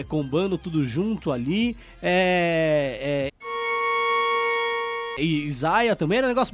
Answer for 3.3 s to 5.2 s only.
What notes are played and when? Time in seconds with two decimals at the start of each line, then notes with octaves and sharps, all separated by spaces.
3.45 A#4 C#6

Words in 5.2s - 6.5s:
é, e Zaya também, era um negócio